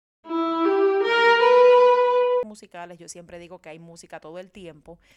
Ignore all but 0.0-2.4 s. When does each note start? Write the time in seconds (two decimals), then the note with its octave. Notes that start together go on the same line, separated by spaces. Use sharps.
0.27 E4
0.65 G4
1.03 A#4
1.43 B4